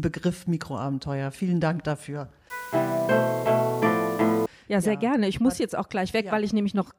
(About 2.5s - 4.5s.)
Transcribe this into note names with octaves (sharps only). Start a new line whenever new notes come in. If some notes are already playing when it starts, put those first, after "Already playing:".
Already playing: B4
C3 E3 G3 B3
B2 A3 C5
B2 A3
A2 F3 B3 D5
A2 F3 B3